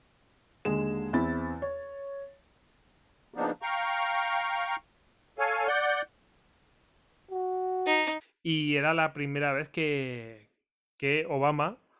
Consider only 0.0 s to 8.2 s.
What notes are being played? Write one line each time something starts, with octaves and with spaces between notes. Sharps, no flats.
D#2 D3 G#3 G#4 E7
E2 C4 E4 B5 A6
C#5
C#3 F3 A#3 B3 D4 D#4
F5 G5 A#5 C#6
A4 C#5 F5 G#5
D5 F#5 G6
F#4
D#4